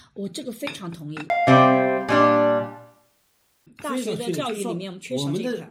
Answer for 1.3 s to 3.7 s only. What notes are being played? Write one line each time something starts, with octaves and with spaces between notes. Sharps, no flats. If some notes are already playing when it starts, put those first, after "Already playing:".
Already playing: F5
C3 G3 C4
A#2 G3 D4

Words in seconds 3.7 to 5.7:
大学的教育里面，我们缺少这个。